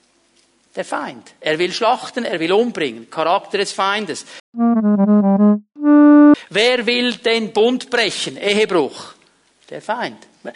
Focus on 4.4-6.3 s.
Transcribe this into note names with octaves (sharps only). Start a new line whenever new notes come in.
A#3
A3
G#3
G3
G#3
G3
G#3
D4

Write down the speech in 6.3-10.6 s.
Wer will den Bund brechen? Ehebruch. Der Feind.